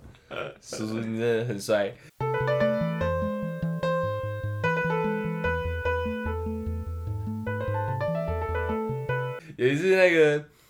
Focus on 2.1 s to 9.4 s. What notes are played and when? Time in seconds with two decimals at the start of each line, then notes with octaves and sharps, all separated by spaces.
2.20 C3 A4
2.34 B4
2.40 C3
2.47 D5
2.60 A3 D5
2.81 E3
3.01 F2 C5
3.22 G#3
3.42 E3
3.62 E3
3.83 E3 C5
4.03 G#2
4.23 G#2
4.43 G#2
4.63 E3 B4
4.77 B4
4.84 E3
4.90 A4
5.04 G#3
5.25 E3
5.44 E2 B4
5.65 E2
5.85 E2 B4
6.05 A3
6.25 E2 A4
6.46 A3
6.66 E2
6.86 E2
7.07 G#2
7.27 A3
7.47 G#2 B4
7.61 C5
7.68 G#2
7.74 A5
7.88 C3 A5
8.01 D5
8.08 E3
8.15 E5
8.28 E2 A4
8.42 A4
8.49 E2
8.55 B4
8.69 A3 A4
8.89 C3
9.09 C3 B4